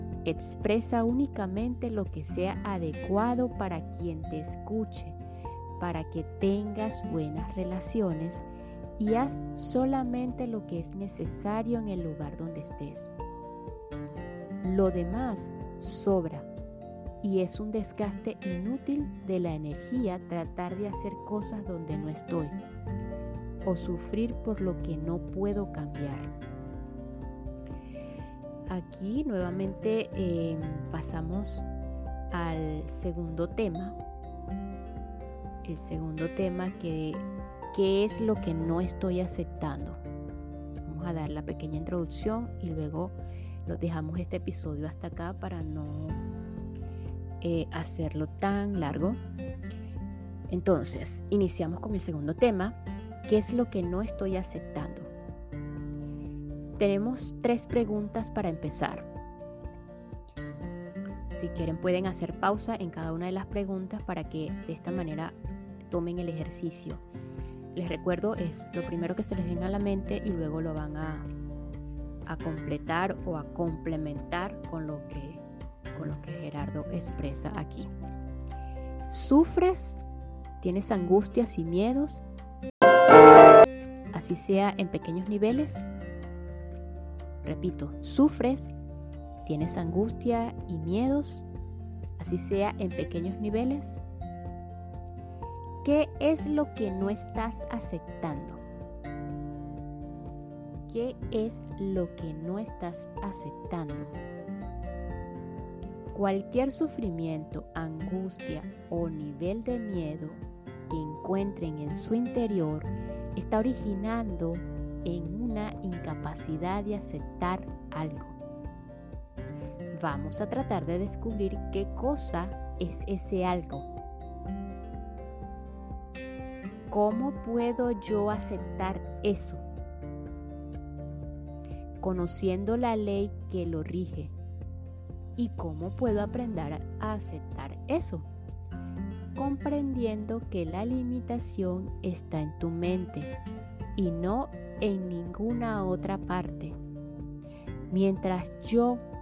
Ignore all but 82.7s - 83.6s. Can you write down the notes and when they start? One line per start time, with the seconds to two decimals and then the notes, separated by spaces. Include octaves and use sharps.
82.82 C5 F5
83.08 D#3 A4 F5
83.34 G4 E5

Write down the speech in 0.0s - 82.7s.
expresa únicamente lo que sea adecuado para quien te escuche, para que tengas buenas relaciones y haz solamente lo que es necesario en el lugar donde estés. Lo demás sobra y es un desgaste inútil de la energía tratar de hacer cosas donde no estoy o sufrir por lo que no puedo cambiar. Aquí nuevamente em, pasamos al segundo tema. El segundo tema que, ¿qué es lo que no estoy aceptando? Vamos a dar la pequeña introducción y luego lo dejamos este episodio hasta acá para no eh, hacerlo tan largo. Entonces, iniciamos con el segundo tema, ¿qué es lo que no estoy aceptando? Tenemos tres preguntas para empezar. Si quieren pueden hacer pausa en cada una de las preguntas para que de esta manera tomen el ejercicio. Les recuerdo, es lo primero que se les venga a la mente y luego lo van a, a completar o a complementar con lo que con lo que Gerardo expresa aquí. ¿Sufres? ¿Tienes angustias y miedos?